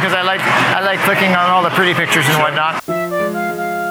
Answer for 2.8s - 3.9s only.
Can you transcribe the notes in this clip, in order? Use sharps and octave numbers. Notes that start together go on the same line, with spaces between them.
F3 E5
D5
G#3
F5
G#3
F5